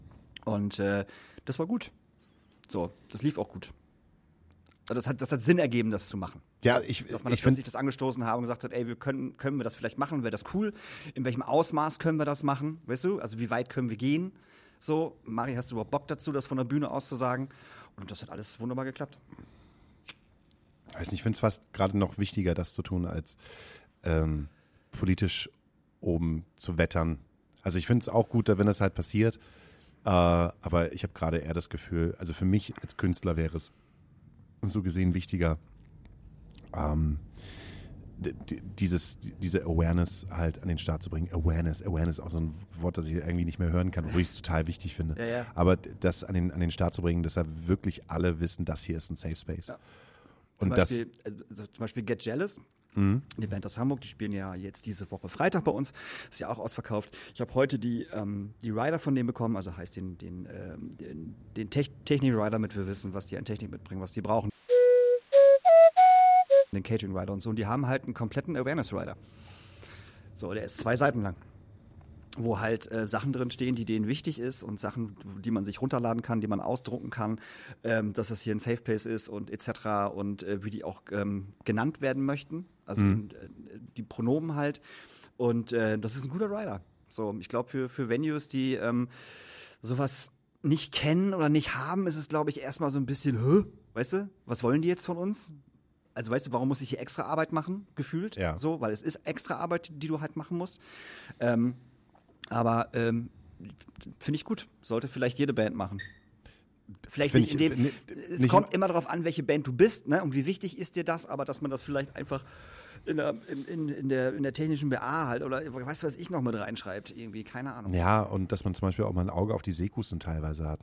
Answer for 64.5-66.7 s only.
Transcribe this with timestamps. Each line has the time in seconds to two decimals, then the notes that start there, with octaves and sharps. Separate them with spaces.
64.70 B4
65.33 C#5
65.65 F#5
65.69 E5
65.97 F#5
66.50 C#5